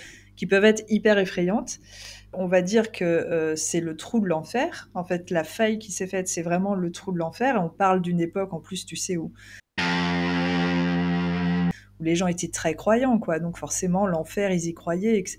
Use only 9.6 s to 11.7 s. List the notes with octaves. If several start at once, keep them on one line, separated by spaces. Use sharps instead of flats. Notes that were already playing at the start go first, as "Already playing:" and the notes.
F2